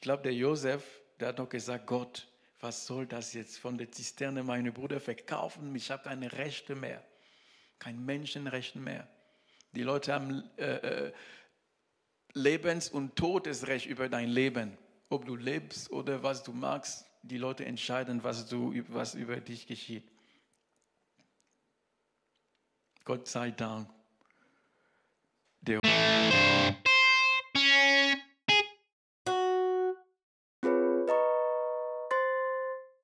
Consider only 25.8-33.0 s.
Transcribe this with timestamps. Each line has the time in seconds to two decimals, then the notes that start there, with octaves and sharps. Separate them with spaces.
25.85 E3 A3
26.30 G2 C5
26.86 C5
27.55 C#4
28.49 G#4
29.27 F#4
30.63 C4 F4 G#4 B4 C#5
31.08 B4 D#5 A#5 C#6
32.11 C5 C6 A6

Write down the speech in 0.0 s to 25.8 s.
glaube, der Josef, der hat noch gesagt, Gott, was soll das jetzt von der Zisterne meine Brüder verkaufen? Ich habe keine Rechte mehr, kein Menschenrecht mehr. Die Leute haben äh, äh, Lebens- und Todesrecht über dein Leben. Ob du lebst oder was du magst, die Leute entscheiden, was, du, was über dich geschieht. Gott sei Dank, der